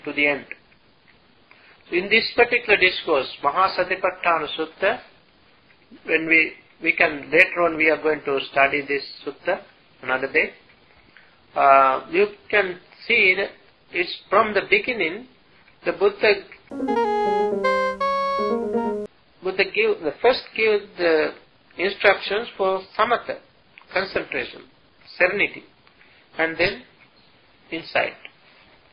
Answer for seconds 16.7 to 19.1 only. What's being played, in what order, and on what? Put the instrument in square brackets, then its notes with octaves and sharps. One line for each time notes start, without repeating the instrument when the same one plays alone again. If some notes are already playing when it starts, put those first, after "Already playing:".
[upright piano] C#4
C4
[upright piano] A#3 [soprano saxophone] G#4
[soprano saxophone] A#4
G#4
[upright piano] G3
G#3
G3
[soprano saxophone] C5
C#5
[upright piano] G#3
A#3
G#3
[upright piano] A#3 [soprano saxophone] A#4
[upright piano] G#3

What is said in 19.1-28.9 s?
Buddha give the first give the instructions for samatha, concentration, serenity, and then insight.